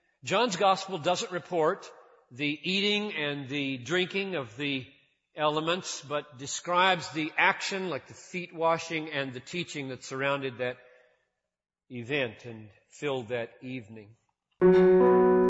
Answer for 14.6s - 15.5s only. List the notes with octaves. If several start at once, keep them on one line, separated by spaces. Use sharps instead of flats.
F#3
B3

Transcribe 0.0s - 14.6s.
John's gospel doesn't report the eating and the drinking of the elements, but describes the action like the feet washing and the teaching that surrounded that event and filled that evening.